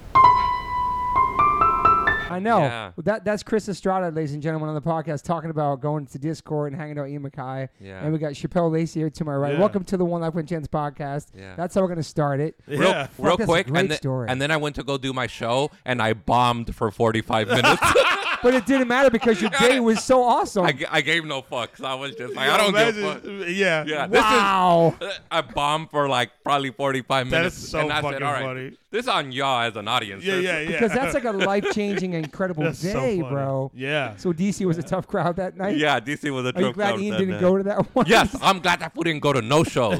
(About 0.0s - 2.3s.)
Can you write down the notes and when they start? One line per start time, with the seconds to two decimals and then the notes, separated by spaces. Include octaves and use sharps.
0.15 C6
0.24 B5
1.16 C6
1.39 D6
1.61 E6
1.85 E6
2.07 A6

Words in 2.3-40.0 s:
I know. Yeah. That that's Chris Estrada, ladies and gentlemen, on the podcast talking about going to Dischord and hanging out with Ian MacKaye. Yeah. And we got Chappelle Lacey here to my right. Yeah. Welcome to the One Life One Chance podcast. Yeah. That's how we're gonna start it. Yeah. real, Fuck, real that's a quick, great and then, story. and then I went to go do my show, and I bombed for 45 minutes. but it didn't matter because your day was so awesome. I, g- I gave no fucks. I was just like, I don't give a fuck. Uh, yeah. Yeah, this is wow. I bombed for like probably 45 That minutes. is so and I fucking said, all right, funny. this on y'all as an audience. Yeah, This- yeah, yeah. because that's like a life changing, incredible That's so day, funny. bro. Yeah. So DC was a tough crowd that night. Yeah, DC was a tough Are you joke glad crowd Ian didn't night. go to that one? Yes, I'm glad that we didn't go to no shows.